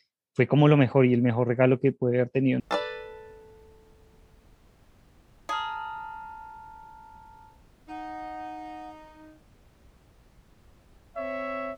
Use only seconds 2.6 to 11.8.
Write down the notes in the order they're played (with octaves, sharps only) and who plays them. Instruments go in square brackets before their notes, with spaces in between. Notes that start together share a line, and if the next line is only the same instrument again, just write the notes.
[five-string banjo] A4 B4 D5
[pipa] G#4 [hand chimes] A5 A#5 F6
[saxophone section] D#4 [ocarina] F#5
[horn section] C4 C#5 E5